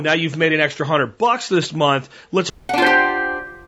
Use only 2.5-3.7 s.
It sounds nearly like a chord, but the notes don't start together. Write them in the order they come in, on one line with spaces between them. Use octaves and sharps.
F#5 D4 F4 C5 G4